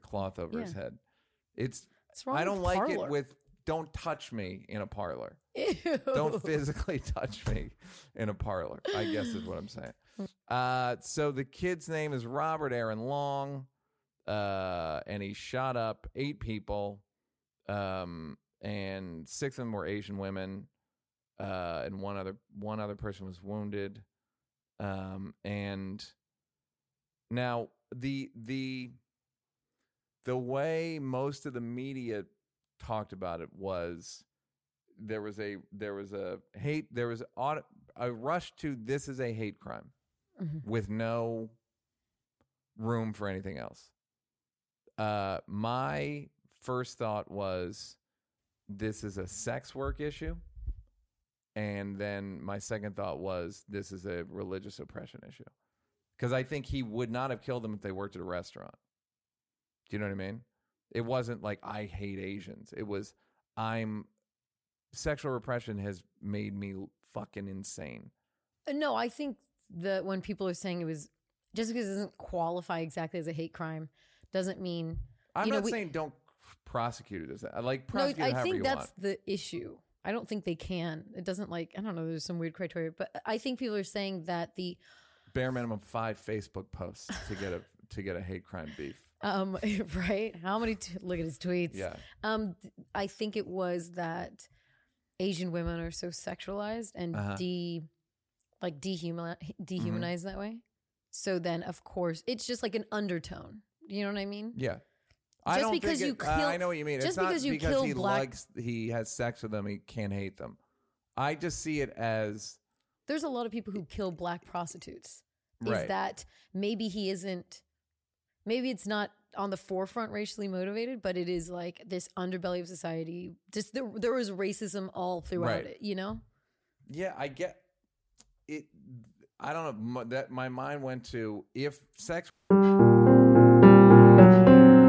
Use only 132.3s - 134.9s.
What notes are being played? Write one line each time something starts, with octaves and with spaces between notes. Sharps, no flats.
G3
A#2
C4
A#2
G3
A#2
F#3
C4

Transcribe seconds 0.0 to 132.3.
cloth over his head. It's I don't like parlor? it with don't touch me in a parlor. Ew. Don't physically touch me in a parlor. I guess is what I'm saying. Uh, so the kid's name is Robert Aaron Long, uh, and he shot up eight people um, and six of them were Asian women, uh, and one other one other person was wounded. Um, and now the the the way most of the media talked about it was there was a there was a hate there was a rush to this is a hate crime with no room for anything else. Uh, my first thought was this is a sex work issue. And then my second thought was this is a religious oppression issue. Because I think he would not have killed them if they worked at a restaurant. Do you know what I mean? It wasn't like I hate Asians. It was I'm sexual repression has made me fucking insane. Uh, No, I think that when people are saying it was just because it doesn't qualify exactly as a hate crime doesn't mean I'm you know, not we- saying don't prosecute it as that. Like no. prosecute it I think that's want. the issue. I don't think they can. It doesn't like I don't know. There's some weird criteria, but I think people are saying that the Bare minimum five Facebook posts to get a to get a hate crime beef. um right. How many? T- look at his tweets. Yeah. Um, I think it was that Asian women are so sexualized and Uh-huh. de like Mm-hmm. dehumanized that way. So then, of course, it's just like an undertone. You know what I mean? Yeah. I Just don't because you it- uh, kill- I know what you mean. just it's not because you because kill he black- likes he has sex with them, he can't hate them. I just see it as There's a lot of people who kill black prostitutes. Is Right. that maybe he isn't? Maybe it's not on the forefront racially motivated, but it is like this underbelly of society. Just there, there was racism all throughout Right. it. You know? Yeah, I get it. I don't know that my mind went to if sex